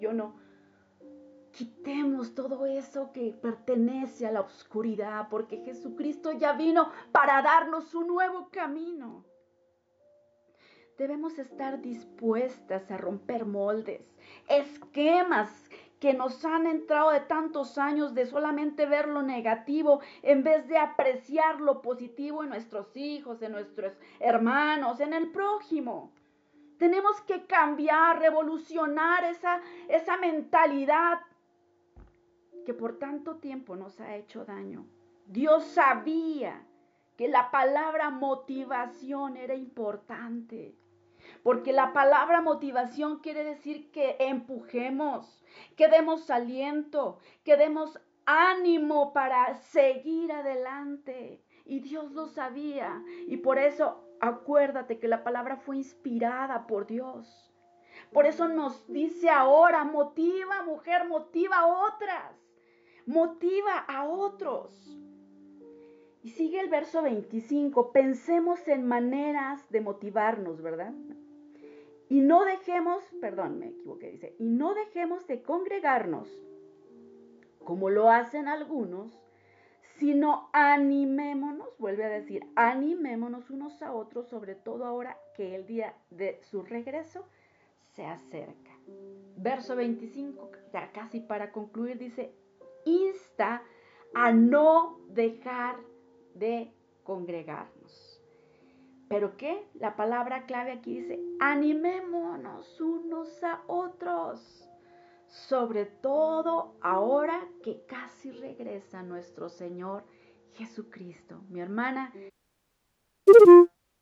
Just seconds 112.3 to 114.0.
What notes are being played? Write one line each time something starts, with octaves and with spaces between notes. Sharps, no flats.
G4
A#4
G#4
F4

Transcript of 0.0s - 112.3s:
yo no. Quitemos todo eso que pertenece a la oscuridad, porque Jesucristo ya vino para darnos un nuevo camino. Debemos estar dispuestas a romper moldes, esquemas que nos han entrado de tantos años de solamente ver lo negativo en vez de apreciar lo positivo en nuestros hijos, en nuestros hermanos, en el prójimo. Tenemos que cambiar, revolucionar esa, esa mentalidad que por tanto tiempo nos ha hecho daño. Dios sabía que la palabra motivación era importante. Porque la palabra motivación quiere decir que empujemos, que demos aliento, que demos ánimo para seguir adelante. Y Dios lo sabía. Y por eso acuérdate que la palabra fue inspirada por Dios. Por eso nos dice ahora, motiva mujer, motiva a otras, motiva a otros. Y sigue el verso 25, pensemos en maneras de motivarnos, ¿verdad? Y no dejemos, perdón, me equivoqué, dice, y no dejemos de congregarnos, como lo hacen algunos, sino animémonos, vuelve a decir, animémonos unos a otros, sobre todo ahora que el día de su regreso se acerca. Verso 25, ya casi para concluir, dice, insta a no dejar de congregarnos. Pero ¿qué? La palabra clave aquí dice, animémonos unos a otros. Sobre todo ahora que casi regresa nuestro Señor Jesucristo. Mi hermana,